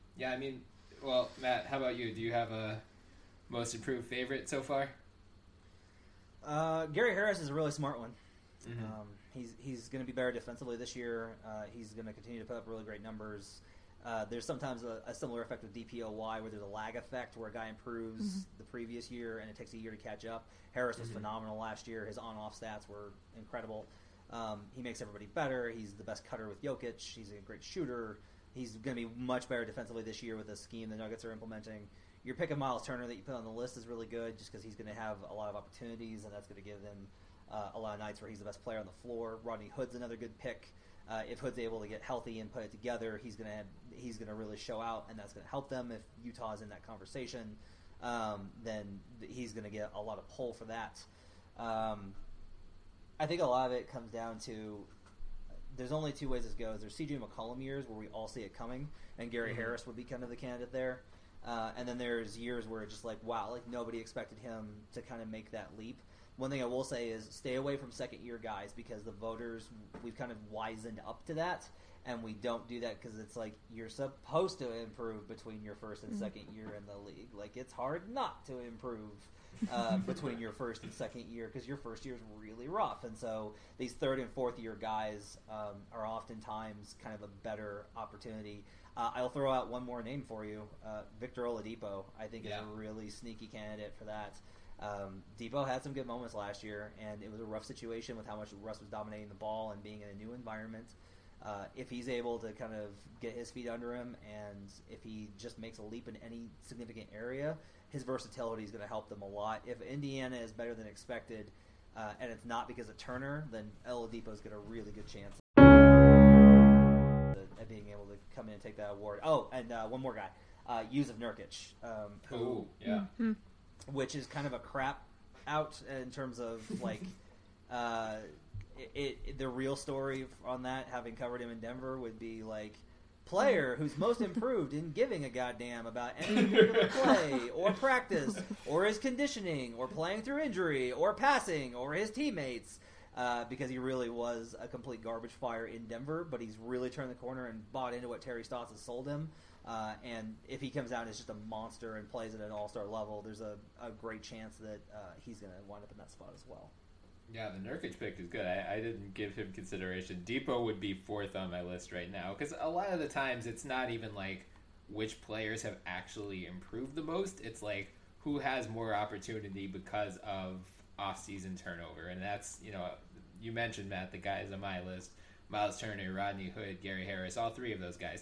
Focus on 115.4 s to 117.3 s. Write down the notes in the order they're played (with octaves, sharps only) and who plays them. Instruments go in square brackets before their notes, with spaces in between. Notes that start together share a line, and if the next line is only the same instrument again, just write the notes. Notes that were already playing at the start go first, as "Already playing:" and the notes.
[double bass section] C#2 [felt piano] C#4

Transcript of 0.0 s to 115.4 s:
yeah, I mean, well, Matt, how about you? Do you have a most improved favorite so far? Uh, Gary Harris is a really smart one. Mhm. Um, he's he's going to be better defensively this year. Uh, he's going to continue to put up really great numbers. Uh, there's sometimes a, a similar effect with DPOY where there's a lag effect where a guy improves the previous year and it takes a year to catch up. Harris was phenomenal last year. His on-off stats were incredible. Um, he makes everybody better. He's the best cutter with Jokic. He's a great shooter. He's going to be much better defensively this year with the scheme the Nuggets are implementing. Your pick of Miles Turner that you put on the list is really good just because he's going to have a lot of opportunities, and that's going to give them uh, a lot of nights where he's the best player on the floor. Rodney Hood's another good pick. Uh, if Hood's able to get healthy and put it together, he's going to he's to really show out, and that's going to help them. If Utah's in that conversation, um, then he's going to get a lot of pull for that. Um, I think a lot of it comes down to there's only two ways this goes. There's CJ McCollum years where we all see it coming, and Gary mm-hmm. Harris would be kind of the candidate there. Uh, and then there's years where it's just like, wow, like nobody expected him to kind of make that leap. One thing I will say is stay away from second year guys because the voters, we've kind of wizened up to that. And we don't do that because it's like you're supposed to improve between your first and mm-hmm. second year in the league. Like it's hard not to improve uh, between your first and second year because your first year is really rough. And so these third and fourth year guys um, are oftentimes kind of a better opportunity. Uh, I'll throw out one more name for you. Uh, Victor Oladipo, I think, yeah. is a really sneaky candidate for that. Um, Dipo had some good moments last year, and it was a rough situation with how much Russ was dominating the ball and being in a new environment. Uh, if he's able to kind of get his feet under him, and if he just makes a leap in any significant area, his versatility is going to help them a lot. If Indiana is better than expected, uh, and it's not because of Turner, then Oladipo is got a really good chance